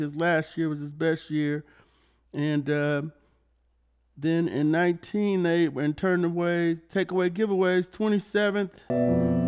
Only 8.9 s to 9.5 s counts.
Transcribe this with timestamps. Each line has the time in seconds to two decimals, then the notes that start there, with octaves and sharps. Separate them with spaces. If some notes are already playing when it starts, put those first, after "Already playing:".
Already playing: B2 D5 E5
9.08 F2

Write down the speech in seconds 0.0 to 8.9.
His last year was his best year. And uh, then in 19, they were in turnaways, takeaway giveaways, 27th,